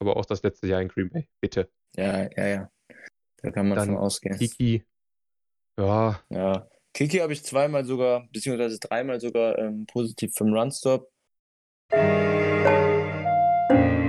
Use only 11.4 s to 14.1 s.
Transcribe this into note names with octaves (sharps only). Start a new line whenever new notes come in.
G2 D#3 G#4 E5 F5
C#5 A5
F5
F2 A#2 C#4 D4 C5